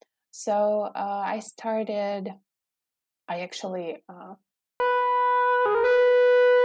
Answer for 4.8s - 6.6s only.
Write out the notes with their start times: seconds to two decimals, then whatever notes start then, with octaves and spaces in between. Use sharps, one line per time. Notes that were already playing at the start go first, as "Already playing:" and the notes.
Already playing: B4
5.66 G#4
5.75 A#4
5.84 B4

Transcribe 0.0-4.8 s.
So, uh, I started, I actually uh,